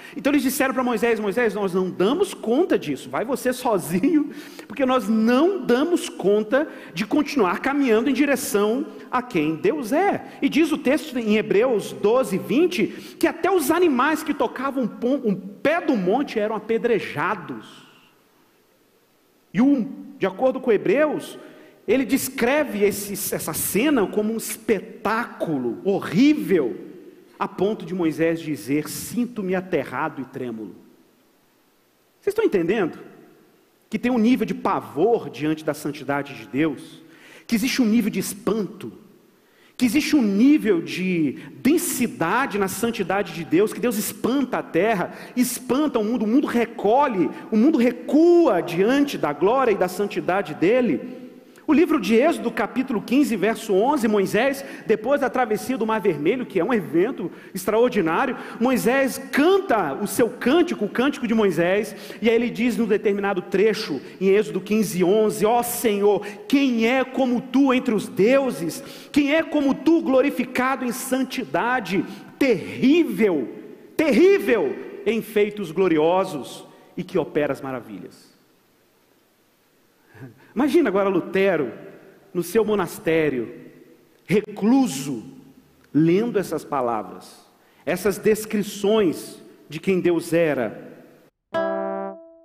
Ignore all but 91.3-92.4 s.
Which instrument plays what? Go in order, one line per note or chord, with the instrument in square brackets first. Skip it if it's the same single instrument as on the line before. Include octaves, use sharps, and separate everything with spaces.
[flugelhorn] G3 [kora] E4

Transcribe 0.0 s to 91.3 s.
Então eles disseram para Moisés: Moisés, nós não damos conta disso, vai você sozinho, porque nós não damos conta de continuar caminhando em direção a quem Deus é. E diz o texto em Hebreus 12, 20, que até os animais que tocavam um pé do monte eram apedrejados. E um, de acordo com Hebreus, ele descreve esse, essa cena como um espetáculo horrível, a ponto de Moisés dizer: Sinto-me aterrado e trêmulo. Vocês estão entendendo? Que tem um nível de pavor diante da santidade de Deus, que existe um nível de espanto, que existe um nível de densidade na santidade de Deus, que Deus espanta a terra, espanta o mundo, o mundo recolhe, o mundo recua diante da glória e da santidade dele. O livro de Êxodo, capítulo 15, verso 11, Moisés, depois da travessia do Mar Vermelho, que é um evento extraordinário, Moisés canta o seu cântico, o cântico de Moisés, e aí ele diz no determinado trecho, em Êxodo 15, 11: Ó oh Senhor, quem é como tu entre os deuses? Quem é como tu glorificado em santidade? Terrível, terrível em feitos gloriosos e que opera as maravilhas. Imagina agora Lutero, no seu monastério, recluso, lendo essas palavras, essas descrições de quem Deus era.